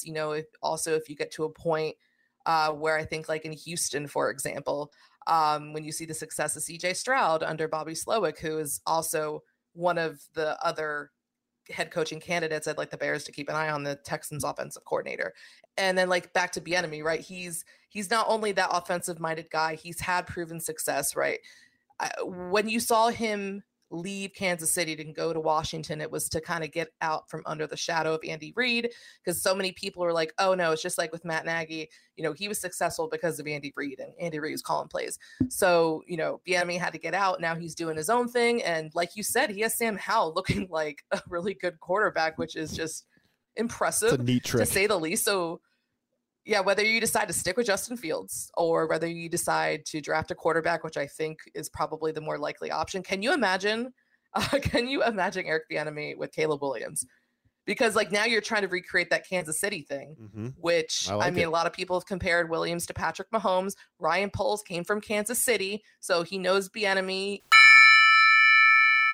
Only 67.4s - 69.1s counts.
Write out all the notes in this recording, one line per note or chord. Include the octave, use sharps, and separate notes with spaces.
E6 A6 C#7 D7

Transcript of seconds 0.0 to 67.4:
You know, if, also if you get to a point uh, where I think, like in Houston, for example, um, when you see the success of CJ Stroud under Bobby Slowik, who is also one of the other head coaching candidates, I'd like the Bears to keep an eye on the Texans offensive coordinator. And then like back to Bieniemy, right? He's he's not only that offensive minded guy, he's had proven success, right? I, when you saw him leave Kansas City to go to Washington, it was to kind of get out from under the shadow of Andy Reid because so many people were like, oh no, it's just like with Matt Nagy. You know, he was successful because of Andy Reid and Andy Reid was calling plays. So, you know, Bieniemy had to get out. Now he's doing his own thing. And like you said, he has Sam Howell looking like a really good quarterback, which is just impressive it's a neat trick. to say the least. So yeah, whether you decide to stick with Justin Fields or whether you decide to draft a quarterback, which I think is probably the more likely option. Can you imagine Uh, can you imagine Eric Bieniemy with Caleb Williams? Because like now you're trying to recreate that Kansas City thing, Mm-hmm. which I I, mean, it. a lot of people have compared Williams to Patrick Mahomes. Ryan Poles came from Kansas City, so he knows Bieniemy.